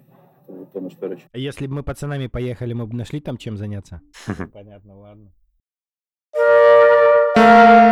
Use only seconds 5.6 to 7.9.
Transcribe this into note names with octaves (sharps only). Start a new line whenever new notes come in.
A#4 D5
A3 A#4 F5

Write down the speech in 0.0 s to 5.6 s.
то, на что я рассчитывал. А если бы мы пацанами поехали, мы бы нашли там чем заняться? Понятно, ладно.